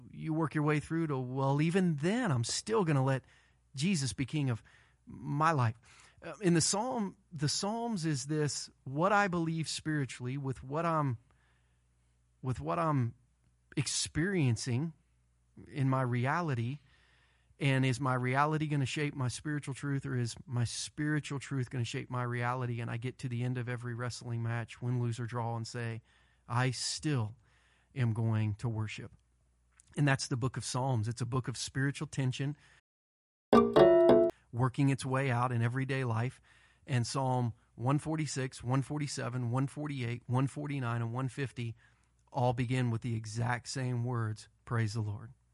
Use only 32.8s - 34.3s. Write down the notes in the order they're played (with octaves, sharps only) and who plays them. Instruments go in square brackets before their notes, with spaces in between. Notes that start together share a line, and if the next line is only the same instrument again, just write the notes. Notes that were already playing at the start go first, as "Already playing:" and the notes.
[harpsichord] A#1 A#3 D6
[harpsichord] D3 F#3 [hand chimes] F4 E5
[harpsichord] B1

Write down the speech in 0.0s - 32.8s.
You work your way through to, well, even then, I'm still going to let Jesus be king of my life. Uh, in the Psalm, the Psalms is this, what I believe spiritually with what I'm, with what I'm experiencing in my reality And is my reality going to shape my spiritual truth, or is my spiritual truth going to shape my reality? And I get to the end of every wrestling match, win, lose, or draw, and say, I still am going to worship. And that's the book of Psalms. It's a book of spiritual tension